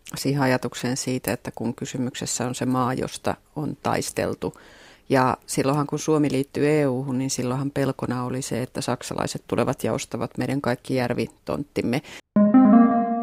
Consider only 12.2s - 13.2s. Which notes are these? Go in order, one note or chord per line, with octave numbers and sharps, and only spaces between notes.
G#3
C4
G#3
A#3
A#3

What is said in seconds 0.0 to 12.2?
siihen ajatukseen siitä, että kun kysymyksessä on se maa, josta on taisteltu. Ja silloinhan kun Suomi liittyy EU-hun, niin silloinhan pelkona oli se, että saksalaiset tulevat ja ostavat meidän kaikki järvitonttimme.